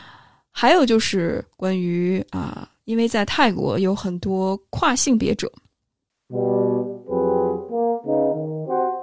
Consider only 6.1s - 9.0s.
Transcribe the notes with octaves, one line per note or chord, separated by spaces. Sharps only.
B2 G3
F2 F#3 C4 G4 G#4 B4
A#3
C#3 B3 D#4
D#3
C4 F#4 G4 C5